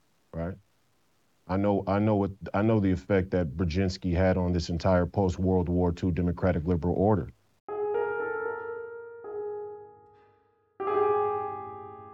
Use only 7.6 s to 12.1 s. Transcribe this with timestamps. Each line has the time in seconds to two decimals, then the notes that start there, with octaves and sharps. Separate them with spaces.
7.68 G#4
7.94 A#4
8.20 A4
8.45 A#4
9.24 G#4
10.80 G4
10.87 G#4
10.94 G4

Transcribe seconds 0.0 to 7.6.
right? I know I know what I know the effect that Brzezinski had on this entire post World War II democratic liberal order.